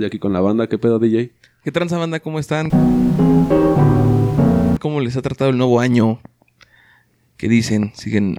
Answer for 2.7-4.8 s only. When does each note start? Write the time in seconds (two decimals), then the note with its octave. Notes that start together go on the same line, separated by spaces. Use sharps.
2.72 D#3 F#3 B3
3.19 E3 C4 G#4
3.50 D#4 G4 C5 C#5
3.76 A2 D3 B3 F#4 G4 B5
4.38 F2 C#3 A3 A#3 C#4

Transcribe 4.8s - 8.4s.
¿Cómo les ha tratado el nuevo año? ¿Qué dicen? ¿Siguen